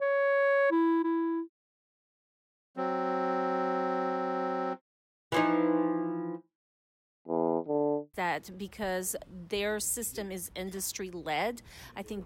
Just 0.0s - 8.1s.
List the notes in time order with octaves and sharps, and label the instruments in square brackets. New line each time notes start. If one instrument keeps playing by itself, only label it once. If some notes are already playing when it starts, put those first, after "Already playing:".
[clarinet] C#5
E4
E4
[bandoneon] F#3 C4
[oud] E3 F3 D#4
[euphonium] E2
D3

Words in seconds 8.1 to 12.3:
that because their system is industry led, I think